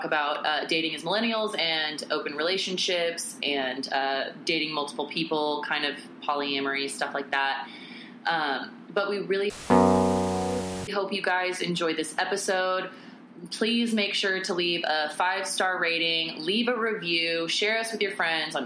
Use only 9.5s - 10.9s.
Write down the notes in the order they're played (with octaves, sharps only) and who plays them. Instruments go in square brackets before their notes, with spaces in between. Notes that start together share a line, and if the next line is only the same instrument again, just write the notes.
[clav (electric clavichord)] F#2 [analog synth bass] B3